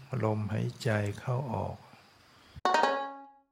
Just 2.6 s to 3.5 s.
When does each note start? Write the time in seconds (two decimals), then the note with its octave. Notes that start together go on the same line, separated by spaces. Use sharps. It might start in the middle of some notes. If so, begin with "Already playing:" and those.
2.65 F#4
2.74 D#4
2.83 C#4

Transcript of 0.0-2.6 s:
ลมหายใจเข้าออก